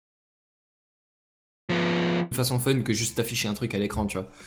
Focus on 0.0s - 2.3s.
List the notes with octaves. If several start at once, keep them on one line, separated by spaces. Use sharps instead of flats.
F3 B3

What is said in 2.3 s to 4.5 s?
façon fun que juste afficher un truc à l'écran, tu vois.